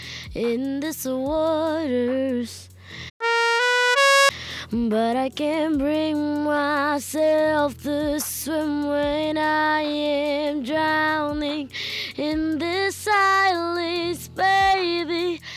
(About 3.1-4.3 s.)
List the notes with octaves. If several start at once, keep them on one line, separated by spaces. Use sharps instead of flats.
A#4
B4
C#5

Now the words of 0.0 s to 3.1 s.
in this waters.